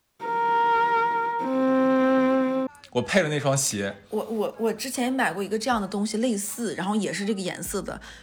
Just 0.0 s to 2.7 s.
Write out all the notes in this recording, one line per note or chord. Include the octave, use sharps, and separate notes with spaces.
A#4
C4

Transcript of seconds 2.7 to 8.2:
我配了那双鞋。我我我之前也买过一个这样的东西，类似，然后也是这个颜色的。